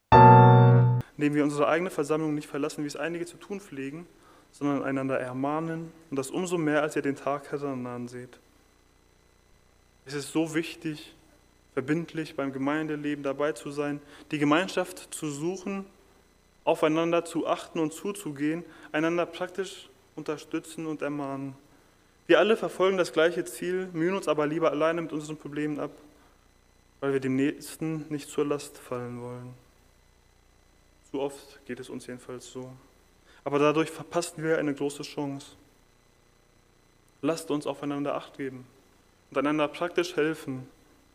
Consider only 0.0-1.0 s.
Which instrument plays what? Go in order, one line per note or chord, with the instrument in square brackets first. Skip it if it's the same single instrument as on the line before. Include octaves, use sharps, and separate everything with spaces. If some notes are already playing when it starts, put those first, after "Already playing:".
[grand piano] B2 F#3 A#3 A5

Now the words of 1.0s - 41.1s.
indem wir unsere eigene Versammlung nicht verlassen, wie es einige zu tun pflegen, sondern einander ermahnen und das umso mehr, als ihr den Tag herannahen seht. Es ist so wichtig, verbindlich beim Gemeindeleben dabei zu sein, die Gemeinschaft zu suchen, aufeinander zu achten und zuzugehen, einander praktisch unterstützen und ermahnen. Wir alle verfolgen das gleiche Ziel, mühen uns aber lieber alleine mit unseren Problemen ab, weil wir dem Nächsten nicht zur Last fallen wollen. Zu oft geht es uns jedenfalls so. Aber dadurch verpassen wir eine große Chance. Lasst uns aufeinander Acht geben und einander praktisch helfen,